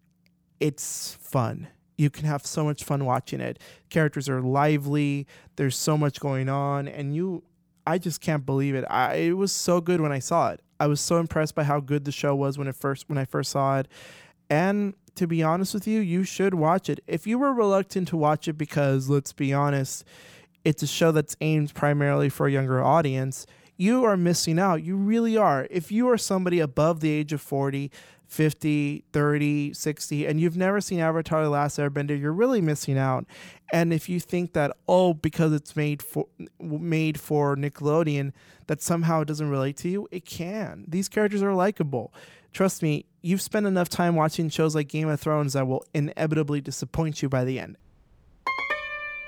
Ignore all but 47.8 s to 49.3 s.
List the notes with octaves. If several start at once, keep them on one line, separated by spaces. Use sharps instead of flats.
C6
C#6
D5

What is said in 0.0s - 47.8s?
it's fun. You can have so much fun watching it. Characters are lively, there's so much going on, and you I just can't believe it. I, it was so good when I saw it. I was so impressed by how good the show was when it first when I first saw it. And to be honest with you, you should watch it. If you were reluctant to watch it because let's be honest, it's a show that's aimed primarily for a younger audience, you are missing out. You really are. If you are somebody above the age of 40, 50, 30, 60, and you've never seen Avatar The Last Airbender, you're really missing out. And if you think that, oh, because it's made for made for Nickelodeon, that somehow it doesn't relate to you, it can. These characters are likable. Trust me, you've spent enough time watching shows like Game of Thrones that will inevitably disappoint you by the end.